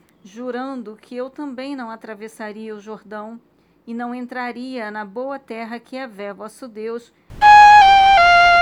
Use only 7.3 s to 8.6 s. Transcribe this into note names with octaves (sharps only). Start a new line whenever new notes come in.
G#5
G5
F5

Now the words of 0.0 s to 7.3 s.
jurando que eu também não atravessaria o Jordão e não entraria na boa terra que Vé, vosso Deus,